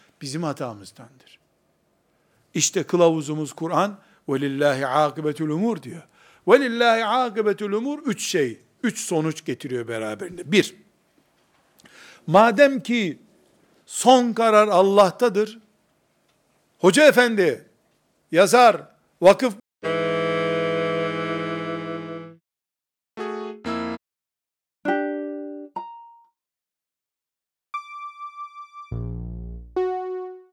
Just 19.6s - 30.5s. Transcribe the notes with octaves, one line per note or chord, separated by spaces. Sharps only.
G#2 E3
A3 F#4 G#4
F2 A#3 E4 E6
D4 G4
A#5
D6
A#1
F#4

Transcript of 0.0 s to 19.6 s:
bizim hatamızdandır. İşte kılavuzumuz Kur'an, وَلِلَّهِ عَاقِبَةُ الْاُمُورِ diyor. وَلِلَّهِ عَاقِبَةُ الْاُمُورِ Üç şey, üç sonuç getiriyor beraberinde. Bir, madem ki son karar Allah'tadır, hoca efendi, yazar, vakıf